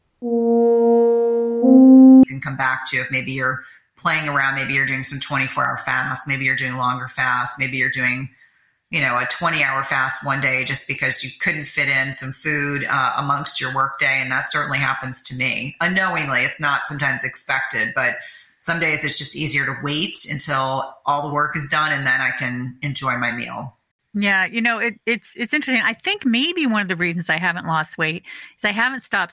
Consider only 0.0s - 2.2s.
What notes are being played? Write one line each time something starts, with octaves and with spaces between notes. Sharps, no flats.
A#3
C4